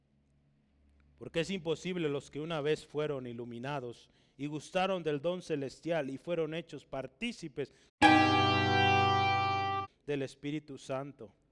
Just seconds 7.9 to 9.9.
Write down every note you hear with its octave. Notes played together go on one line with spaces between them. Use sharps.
G2 B2 D#4 G4 G5 G#5